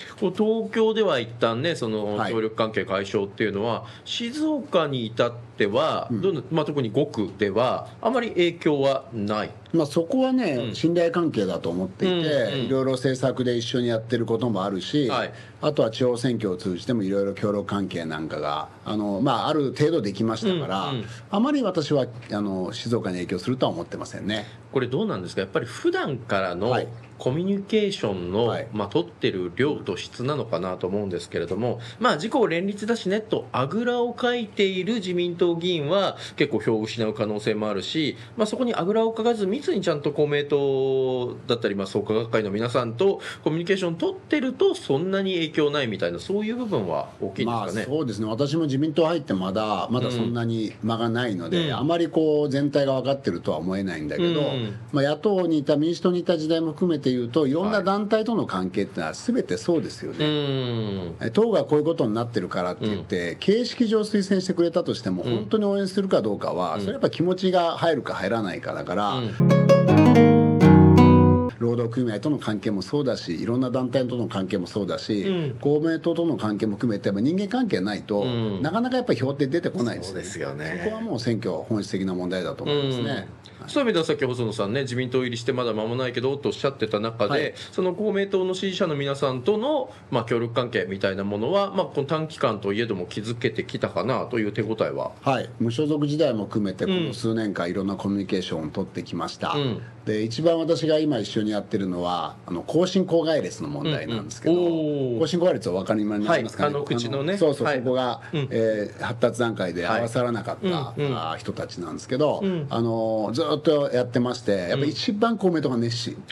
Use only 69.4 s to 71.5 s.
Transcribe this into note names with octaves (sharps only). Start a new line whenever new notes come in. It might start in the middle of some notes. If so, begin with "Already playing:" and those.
Already playing: C#2 C#3 F3 G#3
C#5
C#5
G#2 D#3 G#3 F#4
D#4
B3
A#3
F#2 D#3 F#3
B3